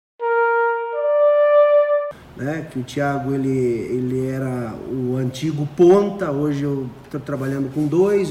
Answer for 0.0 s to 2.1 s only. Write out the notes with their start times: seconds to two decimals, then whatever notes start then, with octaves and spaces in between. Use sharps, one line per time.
0.22 A#4
0.95 D5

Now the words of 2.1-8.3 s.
né? Que o Thiago ele, ele era o antigo ponta, hoje eu estou trabalhando com dois,